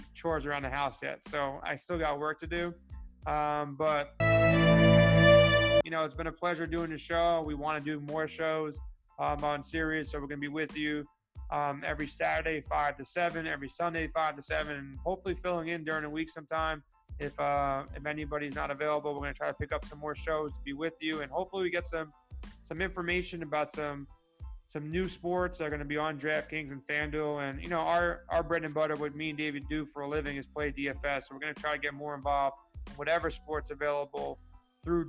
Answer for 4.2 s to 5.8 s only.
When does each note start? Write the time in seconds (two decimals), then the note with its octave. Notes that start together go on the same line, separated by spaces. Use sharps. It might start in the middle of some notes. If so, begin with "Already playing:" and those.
Already playing: A1 A2 E3 E5
4.54 D5
5.14 D5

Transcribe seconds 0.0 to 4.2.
chores around the house yet. So I still got work to do. Um, but